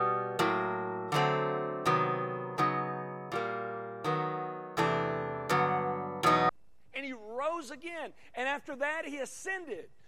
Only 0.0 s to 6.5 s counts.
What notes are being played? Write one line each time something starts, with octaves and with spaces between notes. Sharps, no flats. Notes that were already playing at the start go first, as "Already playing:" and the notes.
Already playing: B2 G3 B3
A2 F#3 A#3
D3 F#3 A3 C4
C3 D#3 F#3 B3
C#3 F#3 B3 D#4
A#2 G3 A#3
D#3 F#3 B3
E2 C3 E3 A3 D4
G2 D3 F#3 B3
E2 B2 F#3 B3 D#4